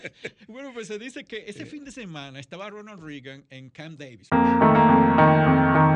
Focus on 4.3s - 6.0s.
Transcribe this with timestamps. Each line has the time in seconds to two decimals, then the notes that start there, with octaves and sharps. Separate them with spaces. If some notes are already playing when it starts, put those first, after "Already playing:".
4.32 F2 A#3
4.61 D#3 A3
4.75 A#3
4.89 F2
5.18 D#3
5.46 F2
5.75 D#3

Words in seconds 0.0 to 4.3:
bueno, pues se dice que ese fin de semana estaba Ronald Reagan en Camp Davis,